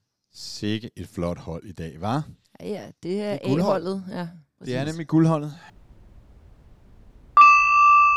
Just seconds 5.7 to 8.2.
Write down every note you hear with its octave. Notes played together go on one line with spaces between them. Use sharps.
D6 E7